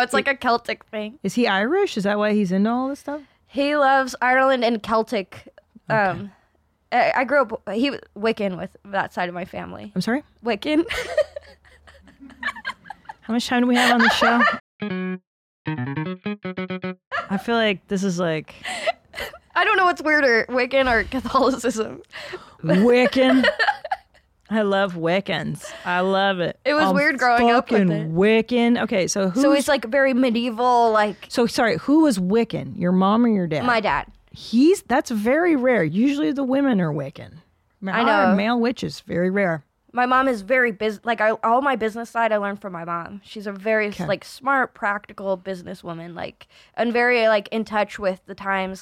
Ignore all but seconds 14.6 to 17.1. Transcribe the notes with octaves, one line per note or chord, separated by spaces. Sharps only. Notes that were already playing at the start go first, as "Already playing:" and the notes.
G#3
F#3
D#3
B2
C#3
D#3
F#3
G#3
F#3
F#3
F#3
F#3